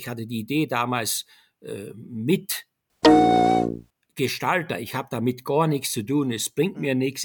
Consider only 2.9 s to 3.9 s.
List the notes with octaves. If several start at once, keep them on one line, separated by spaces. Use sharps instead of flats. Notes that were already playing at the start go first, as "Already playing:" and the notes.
A#1 D#4 A#4 F#5